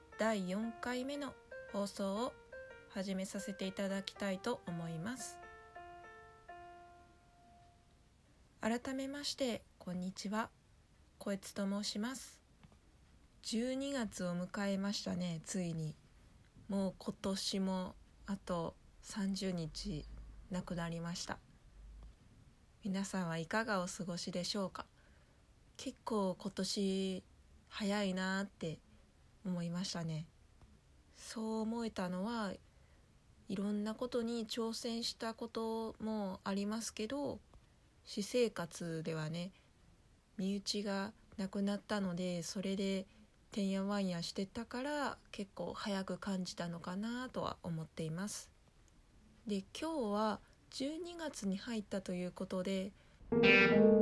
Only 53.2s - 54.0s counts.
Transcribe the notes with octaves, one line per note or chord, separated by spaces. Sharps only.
A#3
G3 B3
A#3
G#3
A3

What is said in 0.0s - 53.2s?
第4回目の 放送を始めさせていただきたいと思います。改めましてこんにちは。こえつと申します。12月を迎えましたねついに。もう今年もあと 30日 なくなりました。皆さんはいかがお過ごしでしょうか？結構今年早いなって思いましたね。そう思えたのはいろんなことに挑戦したこともありますけど私生活ではね身内が亡くなったのでそれでてんやわんやしてたから結構早く感じたのかなとは思っています。で今日は 12月に入ったということで